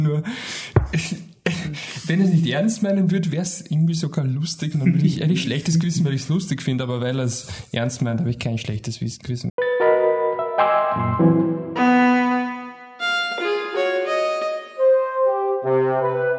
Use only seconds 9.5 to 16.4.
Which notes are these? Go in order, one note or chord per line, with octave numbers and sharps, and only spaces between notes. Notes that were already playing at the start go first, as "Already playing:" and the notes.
B4 A6
F#4 A#4 D#5 B5
E5
D#5 G5 G#5 C6 D6 E6
F#2 A#2 C6
E3 F#3 C4 E4
B3
F5
F4 G#4
F#4 C#5
D#5
C5
G4
C3
B4